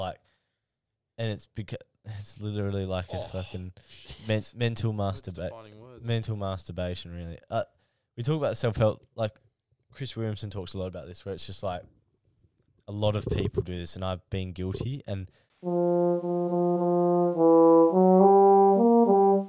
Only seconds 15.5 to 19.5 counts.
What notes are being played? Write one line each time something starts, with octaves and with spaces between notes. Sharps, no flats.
F3
F3
F3
F3
E3
F#3
G3
A#3
G3